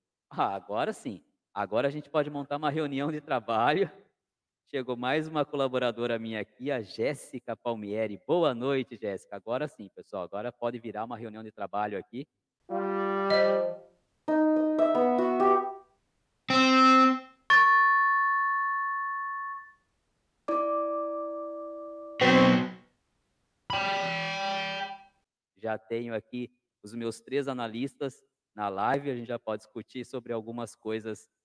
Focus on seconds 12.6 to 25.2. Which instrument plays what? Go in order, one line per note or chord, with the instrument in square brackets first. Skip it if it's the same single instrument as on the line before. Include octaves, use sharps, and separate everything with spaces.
[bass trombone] G3 [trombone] F4
[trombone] F3 [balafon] D#5
[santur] D#4
D#5
E5
B3
F#4
G4
[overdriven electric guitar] C4
[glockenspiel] C#6 A6
[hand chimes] E4 D5 D6
[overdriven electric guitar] B2 F#3 [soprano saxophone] C4
[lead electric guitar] G5 B5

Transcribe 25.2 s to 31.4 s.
Já tenho aqui os meus três analistas na live. A gente já pode discutir sobre algumas coisas